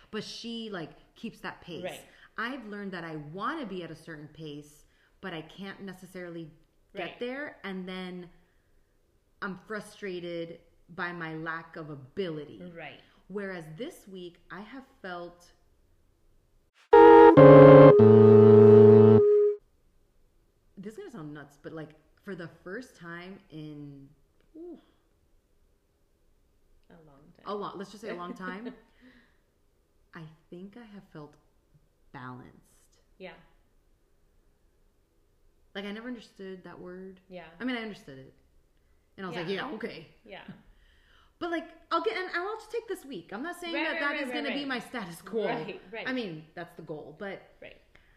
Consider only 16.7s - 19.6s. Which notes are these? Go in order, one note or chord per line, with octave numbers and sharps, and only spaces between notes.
E4 G#4 A#4
D3 C#4 G#4 C5
A2